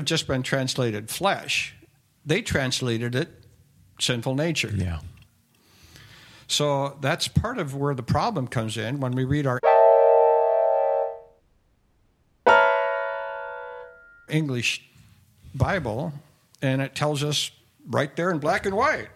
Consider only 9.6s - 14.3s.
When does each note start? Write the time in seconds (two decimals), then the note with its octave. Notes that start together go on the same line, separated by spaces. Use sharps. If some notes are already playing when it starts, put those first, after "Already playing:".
9.63 A#4 C#5 D#5 E5 G5 A5
12.47 B4 C#5 E5 A5 A#5 F6